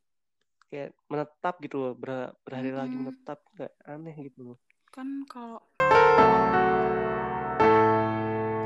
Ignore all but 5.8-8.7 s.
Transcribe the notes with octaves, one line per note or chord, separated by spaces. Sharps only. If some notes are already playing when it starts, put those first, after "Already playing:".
Already playing: D2 F#3 C5
A4
A#4
C2 C3 F#3 A3 A4
F#4
A2 A3 A4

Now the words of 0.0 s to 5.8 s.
kayak menetap gitu loh ber- berhari lagi Mm-mm. menetap kayak aneh gitu loh kan kalau